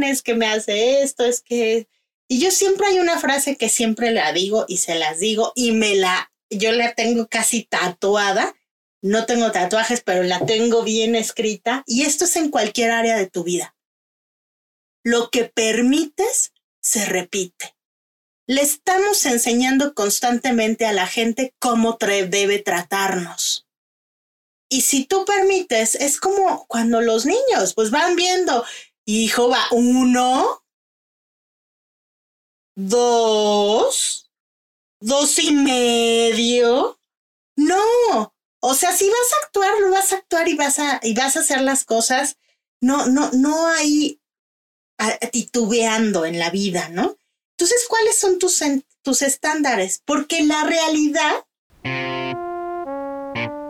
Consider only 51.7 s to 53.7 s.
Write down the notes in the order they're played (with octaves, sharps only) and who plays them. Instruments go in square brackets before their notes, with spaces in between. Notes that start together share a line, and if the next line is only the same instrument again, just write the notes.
[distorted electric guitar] C3 [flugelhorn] F4
[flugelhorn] C#4
[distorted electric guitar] A#2 [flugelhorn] D4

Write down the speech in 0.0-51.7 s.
es que me hace esto, es que... Y yo siempre hay una frase que siempre la digo y se las digo y me la, yo la tengo casi tatuada. No tengo tatuajes, pero la tengo bien escrita y esto es en cualquier área de tu vida. Lo que permites se repite. Le estamos enseñando constantemente a la gente cómo debe tratarnos. Y si tú permites, es como cuando los niños pues van viendo, hijo, va uno, dos, dos y medio. No, o sea, si vas a actuar, lo vas a actuar y vas a, y vas a hacer las cosas. No, no, no hay titubeando en la vida, ¿no? Entonces, ¿cuáles son tus, tus estándares? Porque la realidad